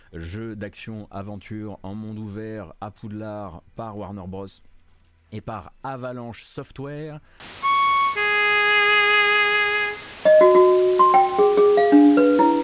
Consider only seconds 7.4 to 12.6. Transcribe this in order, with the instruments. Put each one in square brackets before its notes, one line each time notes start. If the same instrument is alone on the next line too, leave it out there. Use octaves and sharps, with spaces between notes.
[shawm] C#6
G#4
[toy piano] D#5
F#4
F#4
C6
G5
G#4
G#4
F5
D4
B4
E4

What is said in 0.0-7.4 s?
jeu d'action aventure en monde ouvert à Poudlard par Warner Bros et par Avalanche Software.